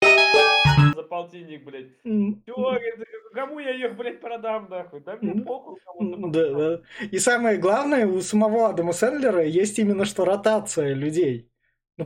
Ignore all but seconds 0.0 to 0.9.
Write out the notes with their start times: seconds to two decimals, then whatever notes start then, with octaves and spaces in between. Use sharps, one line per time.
0.02 G4 D#5 E5 A#5
0.17 G#5
0.34 A4 D5 G5
0.65 D2 A#5 F#6
0.77 D3 E6 G#6